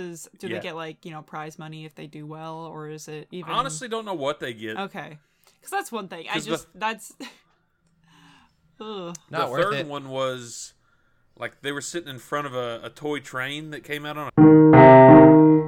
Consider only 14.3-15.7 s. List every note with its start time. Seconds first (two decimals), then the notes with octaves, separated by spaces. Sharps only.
14.37 D#3
14.73 C3
15.08 D#3